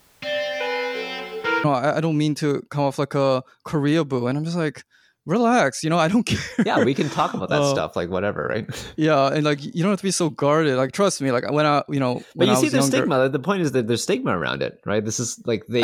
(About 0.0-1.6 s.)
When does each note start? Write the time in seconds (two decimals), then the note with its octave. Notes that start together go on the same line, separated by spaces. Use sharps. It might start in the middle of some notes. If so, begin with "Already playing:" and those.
0.23 C4 D5
0.60 B4 G#5
0.94 F#3 A4
1.45 A#3 E4 A#4 B4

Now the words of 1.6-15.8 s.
know, I, I don't mean to come off like a Korea boo, and I'm just like, relax, you know, I don't care. yeah, we can talk about that Uh, stuff, like whatever, right? yeah, and like you don't have to be so guarded. Like trust me, like when I, you know, But you I see, there's stigma. The point is that there's stigma around it, right? This is like they.